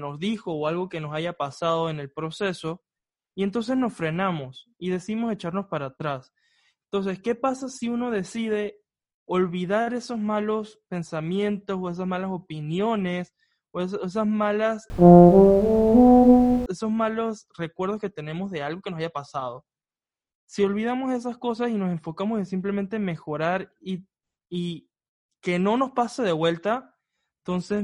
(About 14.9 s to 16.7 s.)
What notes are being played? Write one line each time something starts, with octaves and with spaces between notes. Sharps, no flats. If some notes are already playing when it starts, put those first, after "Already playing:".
F3
G3
A3
B3
B3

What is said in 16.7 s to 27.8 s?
esos malos recuerdos que tenemos de algo que nos haya pasado. Si olvidamos esas cosas y nos enfocamos en simplemente mejorar y, y que no nos pase de vuelta, entonces